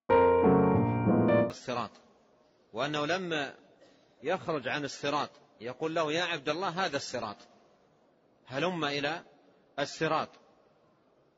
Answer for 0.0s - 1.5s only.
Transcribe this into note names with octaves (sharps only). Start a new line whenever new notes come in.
F2 A#4 C5
C#3 F#3 A3 C#4
A#1
A2 F3 G#3 B3
D5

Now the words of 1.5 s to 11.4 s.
الصراط. وأنه لما يخرج عن الصراط يقول له يا عبد الله هذا الصراط. هلم إلى الصراط.